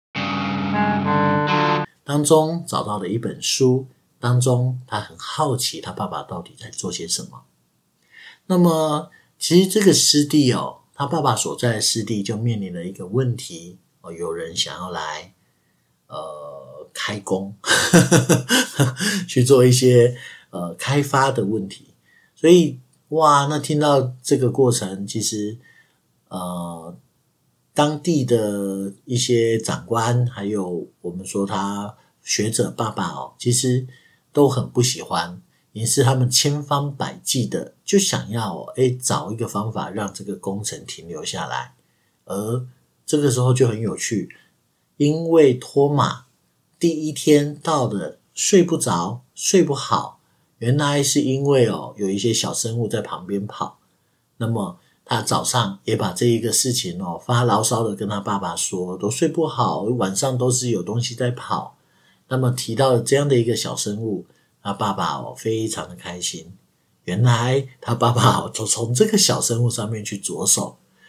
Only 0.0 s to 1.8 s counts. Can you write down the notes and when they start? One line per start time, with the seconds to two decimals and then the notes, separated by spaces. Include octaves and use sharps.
0.16 G2 C#3
0.73 G#3
1.04 D3
1.48 D3 F3 F#3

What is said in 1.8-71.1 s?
当中找到了一本书，当中他很好奇他爸爸到底在做些什么。那么其实这个湿地哦。他爸爸所在的湿地就面临了一个问题哦，有人想要来呃开工去做一些呃开发的问题，所以哇，那听到这个过程，其实呃当地的一些长官，还有我们说他学者爸爸哦，其实都很不喜欢。也是他们千方百计的就想要诶找一个方法让这个工程停留下来，而这个时候就很有趣，因为托马第一天到的睡不着，睡不好，原来是因为哦有一些小生物在旁边跑，那么他早上也把这一个事情哦发牢骚的跟他爸爸说，都睡不好，晚上都是有东西在跑，那么提到这样的一个小生物。他爸爸哦，非常的开心。原来他爸爸哦，就从这个小生物上面去着手，